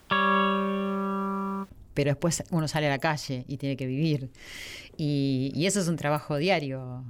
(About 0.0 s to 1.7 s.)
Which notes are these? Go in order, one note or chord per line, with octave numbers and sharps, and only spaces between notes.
G3 C#5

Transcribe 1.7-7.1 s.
pero después uno sale a la calle y tiene que vivir. Y, y eso es un trabajo diario.